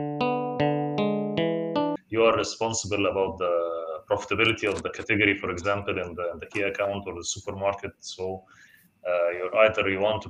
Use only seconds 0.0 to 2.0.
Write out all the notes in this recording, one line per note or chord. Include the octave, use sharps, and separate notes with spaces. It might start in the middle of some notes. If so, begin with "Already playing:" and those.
Already playing: D3
B3
D3
G#3
E3
D4